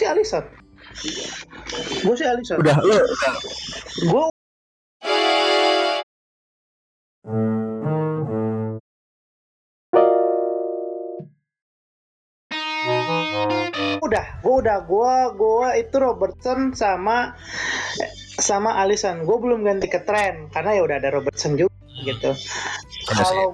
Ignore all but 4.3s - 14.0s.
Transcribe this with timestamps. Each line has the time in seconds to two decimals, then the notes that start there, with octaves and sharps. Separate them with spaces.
5.05 E4 F#4 G#4 D5 F5 F#5
7.27 A2
7.82 D#3
8.25 A2
9.93 F4 F#4 A#4 D5 D#5 F5
12.52 D#4
12.85 B2
13.07 E3
13.29 G#2
13.50 F4
13.74 G2 D5 D#5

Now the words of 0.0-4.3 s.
sih Alisson. Gue sih Alisson. Udah lo gue